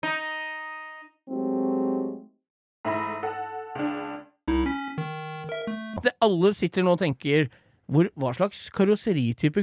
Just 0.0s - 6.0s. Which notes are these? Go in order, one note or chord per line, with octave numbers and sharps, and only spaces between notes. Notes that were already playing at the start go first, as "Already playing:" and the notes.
D#4
F#3 G#3 A3 C4 D#4 G4
G#2 A3 E4 B5 A#6
A4 F#5
C#2 D4
C2 D#4 E4
C#4 B6
D#3
A#4 E5
A3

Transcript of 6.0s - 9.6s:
nå. det, alle sitter nå og tenker hvor, hva slags karosseritype